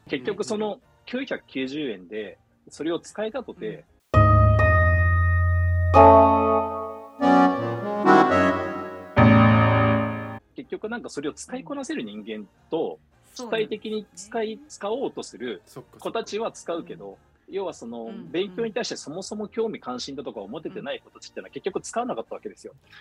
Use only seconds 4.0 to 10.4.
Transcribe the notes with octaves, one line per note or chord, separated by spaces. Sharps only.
D2 G#2 D#5
F2 D#5 D#6 A#6
A3 C#4 D#6
F#2 B3 C#4 D5
A#2
G#3
D#3 G3 C4 D4 E4 F#4
F#2 C#5 D#5 E5
A1 E2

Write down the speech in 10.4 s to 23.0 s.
結局なんかそれを使いこなせる人間と、主体的に使い、使おうとする子たちは使うけど、要はそのうん勉強に対してそもそも興味関心だとかを持ててない子たちっていうのは結局使わなかったわけですよ。